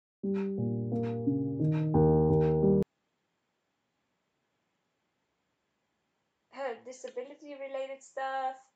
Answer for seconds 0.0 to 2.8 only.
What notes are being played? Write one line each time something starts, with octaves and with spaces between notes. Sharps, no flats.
G3
A#2
A#3
C#3
D#3
D#2
D#2
G3